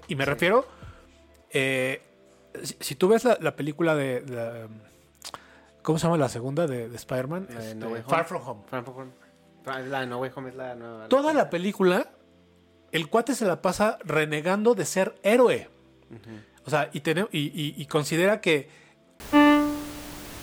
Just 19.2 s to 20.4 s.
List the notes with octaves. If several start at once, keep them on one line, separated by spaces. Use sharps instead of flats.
D4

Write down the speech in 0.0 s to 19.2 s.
Y me refiero Eh, si, si tú ves la, la película de, de, ¿Cómo se llama la segunda de, de Spider-Man? Este, No. Far From Home. Far From Home. Fa- La de No Way Home es la nueva. Toda la película, el cuate se la pasa renegando de ser héroe. O sea, y, tiene- y, y- y considera que